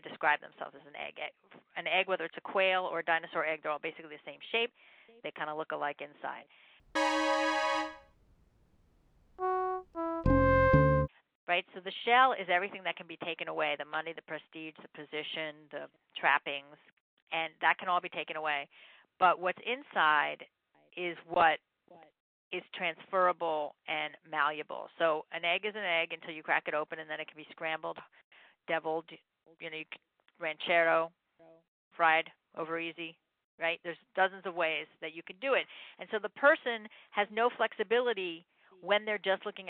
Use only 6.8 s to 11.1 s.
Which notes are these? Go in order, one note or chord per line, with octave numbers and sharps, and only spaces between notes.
D#4 C#5 G#5 B5
F#4
E4
F1 C#4 C5
D2 D3 C#4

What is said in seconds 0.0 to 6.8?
describe themselves as an egg. An egg, whether it's a quail or a dinosaur egg, they're all basically the same shape. They kind of look alike inside.